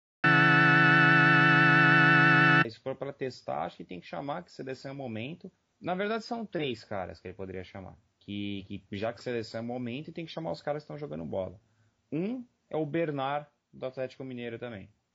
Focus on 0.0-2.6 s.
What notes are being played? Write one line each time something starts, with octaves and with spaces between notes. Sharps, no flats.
C#3 E3 F#5 A5 E6